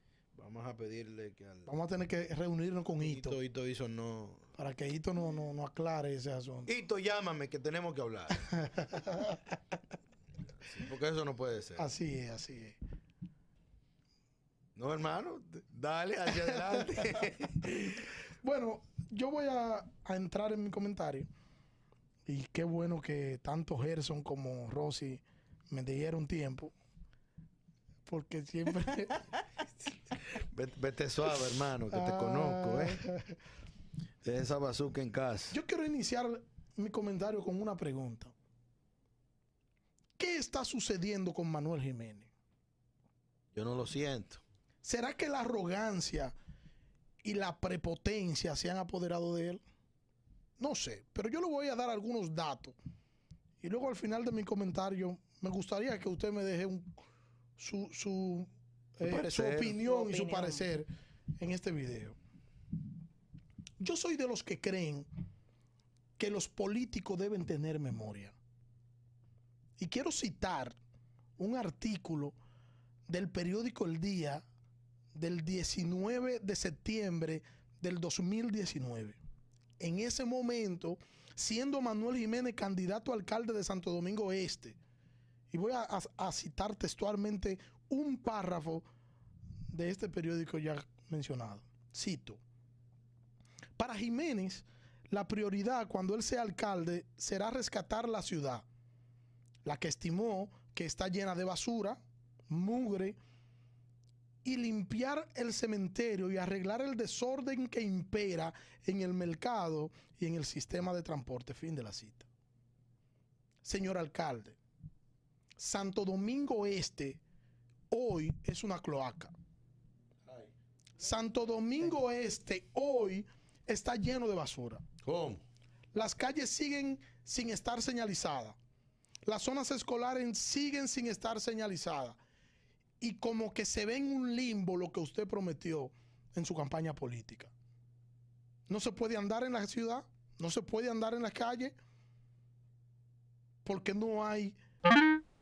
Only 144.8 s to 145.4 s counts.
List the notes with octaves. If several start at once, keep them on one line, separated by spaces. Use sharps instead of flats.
F3
A#3
D4
D#4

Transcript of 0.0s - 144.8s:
vamos a pedirle que al Vamos a tener que reunirnos con Hito Hito, Hito hizo no. para que Hito no, no, no aclare ese asunto. Hito, llámame que tenemos que hablar. Sí, porque eso no puede ser. Así es, así es. No, hermano, dale hacia adelante. Bueno, yo voy a, a entrar en mi comentario. Y qué bueno que tanto Gerson como Rosy me dieron tiempo. Porque siempre. Vete, suave, hermano, que te Ah. conozco, ¿eh? Esa bazooka en casa. Yo quiero iniciar mi comentario con una pregunta. ¿Qué está sucediendo con Manuel Jiménez? Yo no lo siento. ¿Será que la arrogancia y la prepotencia se han apoderado de él? No sé, pero yo le voy a dar algunos datos. Y luego al final de mi comentario, me gustaría que usted me deje un- su, su, Su eh, su opinión Su y su opinión. parecer en este video. Yo soy de los que creen que los políticos deben tener memoria. Y quiero citar un artículo del periódico El Día del 19 de septiembre del 2019. En ese momento, siendo Manuel Jiménez candidato a alcalde de Santo Domingo Este, y voy a, a- citar textualmente un párrafo de este periódico ya mencionado. Cito. Para Jiménez, la prioridad cuando él sea alcalde será rescatar la ciudad, la que estimó que está llena de basura, mugre, y limpiar el cementerio y arreglar el desorden que impera en el mercado y en el sistema de transporte. Fin de la cita. Señor alcalde, Santo Domingo Este hoy es una cloaca. Santo Domingo Este hoy está lleno de basura. ¿Cómo? Las calles siguen sin estar señalizadas. Las zonas escolares siguen sin estar señalizadas. Y como que se ve en un limbo lo que usted prometió en su campaña política. No se puede andar en la ciudad, no se puede andar en la calle, porque no hay